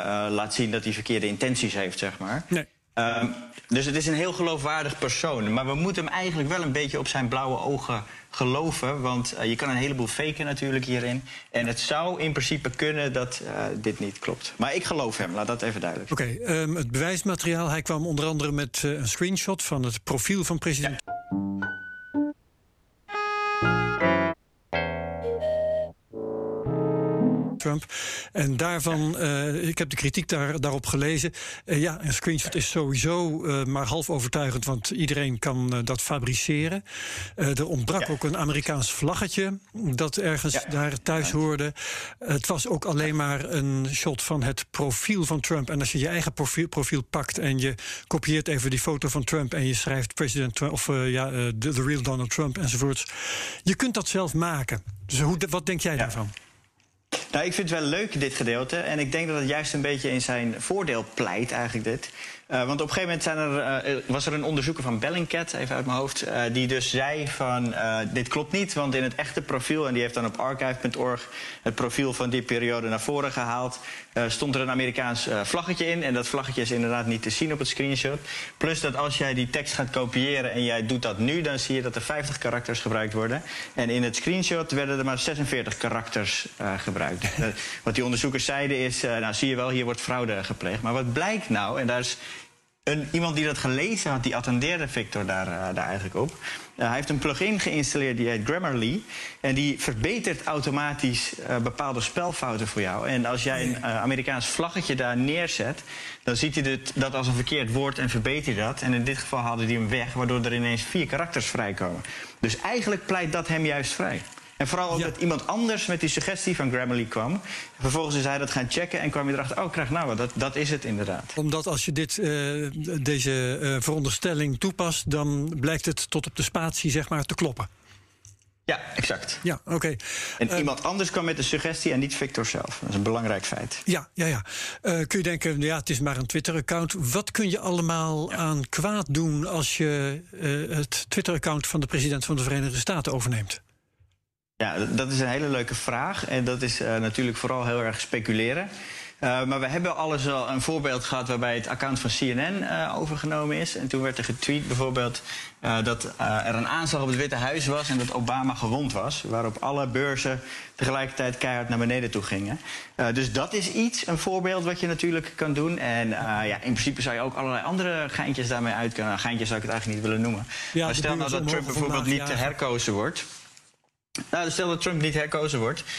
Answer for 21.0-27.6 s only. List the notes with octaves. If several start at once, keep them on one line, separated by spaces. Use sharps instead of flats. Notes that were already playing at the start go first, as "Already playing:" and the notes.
F5
G2
F#6
D4
G#4
A#1 F6
F#2 E3 C5 B6
E2 C#4 C5
A#4
D#5
A1 E2 A2
C3 E3 D#4 G#4 A4
G#3 B3 C4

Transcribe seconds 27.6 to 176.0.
Trump. En daarvan, ja. ik heb de kritiek daar, daarop gelezen. ja, een screenshot is sowieso maar half overtuigend. Want iedereen kan dat fabriceren. er ontbrak ja. ook een Amerikaans vlaggetje. Dat ergens daar thuis hoorde. Het was ook alleen maar een shot van het profiel profiel van Trump. En als je je eigen profiel, profiel pakt en je kopieert even die foto van Trump en je schrijft president Trump of uh, ja, uh, the, the real Donald Trump enzovoorts. Je kunt dat zelf maken. Dus hoe, wat denk jij ja. daarvan? Nou, ik vind het wel leuk, dit gedeelte. En ik denk dat het juist een beetje in zijn voordeel pleit, eigenlijk dit. Uh, want op een gegeven moment zijn er, uh, was er een onderzoeker van Bellingcat, even uit mijn hoofd, uh, die dus zei van dit klopt niet, want in het echte profiel, en die heeft dan op archive.org het profiel van die periode naar voren gehaald, stond er een Amerikaans vlaggetje in. En dat vlaggetje is inderdaad niet te zien op het screenshot. Plus dat als jij die tekst gaat kopiëren en jij doet dat nu, dan zie je dat er 50 karakters gebruikt worden. En in het screenshot werden er maar 46 karakters gebruikt. wat die onderzoekers zeiden is, nou zie je wel, hier wordt fraude gepleegd. Maar wat blijkt nou, en daar is een, iemand die dat gelezen had, die attendeerde Victor daar, uh, daar eigenlijk op. Uh, hij heeft een plugin geïnstalleerd die heet Grammarly. En die verbetert automatisch uh, bepaalde spelfouten voor jou. En als jij een Amerikaans vlaggetje daar neerzet, dan ziet hij dit, dat als een verkeerd woord en verbetert dat. En in dit geval haalde hij hem weg, waardoor er ineens vier karakters vrijkomen. Dus eigenlijk pleit dat hem juist vrij. En vooral ook ja. dat iemand anders met die suggestie van Grammarly kwam. Vervolgens is hij dat gaan checken en kwam je erachter... oh, krijg nou wat, dat, dat is het inderdaad. Omdat als je dit, uh, deze uh, veronderstelling toepast... dan blijkt het tot op de spatie zeg maar te kloppen. Ja, exact. Ja, oké. Okay. En uh, iemand anders kwam met de suggestie en niet Victor zelf. Dat is een belangrijk feit. Ja, ja, ja. Uh, kun je denken, ja, het is maar een Twitter-account. Wat kun je allemaal ja. aan kwaad doen als je uh, het Twitter-account van de president van de Verenigde Staten overneemt? Ja, dat is een hele leuke vraag. En dat is uh, natuurlijk vooral heel erg speculeren. maar we hebben alles al een voorbeeld gehad waarbij het account van CNN overgenomen is. En toen werd er getweet bijvoorbeeld dat er een aanslag op het Witte Huis was en dat Obama gewond was. Waarop alle beurzen tegelijkertijd keihard naar beneden toe gingen. dus dat is iets, een voorbeeld wat je natuurlijk kan doen. En ja, in principe zou je ook allerlei andere geintjes daarmee uit kunnen. Geintjes zou ik het eigenlijk niet willen noemen. Ja, maar stel nou dat Trump bijvoorbeeld niet herkozen wordt. Nou, stel dat Trump niet herkozen wordt